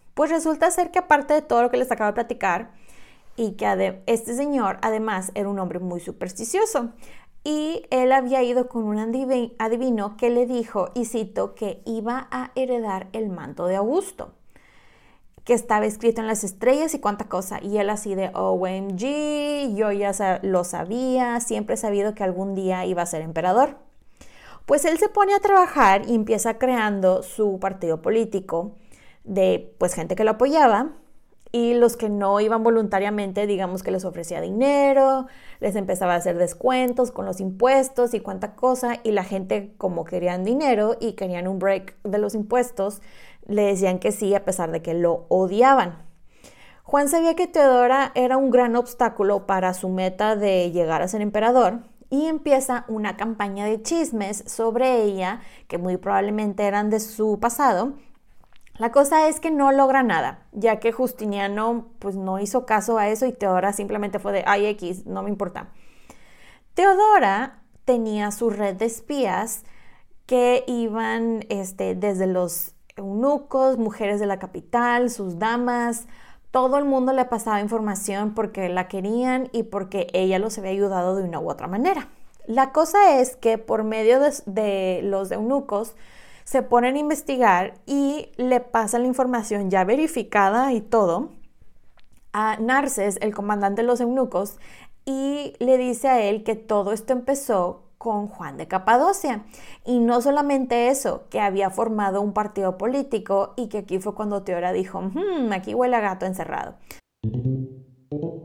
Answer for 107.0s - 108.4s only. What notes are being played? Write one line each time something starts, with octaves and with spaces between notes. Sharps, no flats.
A2
B2
C3
D3
E3